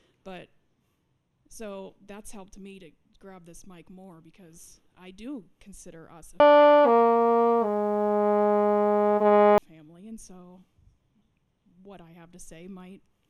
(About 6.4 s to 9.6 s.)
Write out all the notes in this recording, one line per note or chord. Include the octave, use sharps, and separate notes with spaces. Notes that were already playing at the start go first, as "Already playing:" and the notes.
Already playing: D4
A#3
G#3
G#3